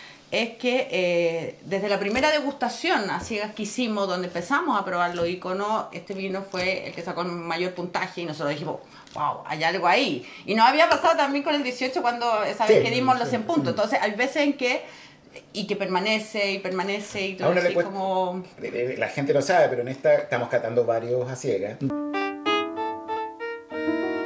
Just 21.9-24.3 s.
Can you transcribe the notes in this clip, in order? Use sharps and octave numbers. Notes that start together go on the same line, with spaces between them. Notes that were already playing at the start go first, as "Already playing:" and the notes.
Already playing: D4
G4
E4 G#4
A4
A4
A#4
D#4 A#4
E4
F#4